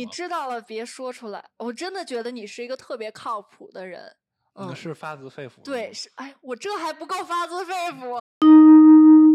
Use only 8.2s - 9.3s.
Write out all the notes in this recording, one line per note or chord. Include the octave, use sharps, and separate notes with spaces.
D#4